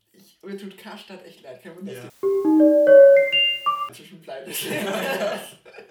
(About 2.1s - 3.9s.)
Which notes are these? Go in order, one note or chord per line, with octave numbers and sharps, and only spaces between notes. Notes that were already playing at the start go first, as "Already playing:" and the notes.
G4
D#4
D5
C#5
C7
F7
D6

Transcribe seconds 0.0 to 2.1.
Ich, mir tut Karstadt echt leid, kein Wunder, dass ja.